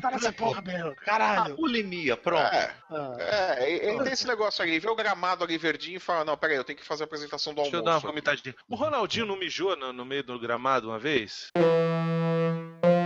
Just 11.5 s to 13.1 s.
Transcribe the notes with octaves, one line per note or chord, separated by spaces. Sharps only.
F3
E3
F3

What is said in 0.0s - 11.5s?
Botar nessa porra, meu. A Caralho. bulimia, pronto. É, Ah. é, ele ele tem esse negócio ali, vê o gramado ali verdinho e fala: Não, peraí, eu tenho que fazer a apresentação do Deixa eu dar uma almoço. vomitadinha. O Ronaldinho não mijou no, no meio do gramado uma vez?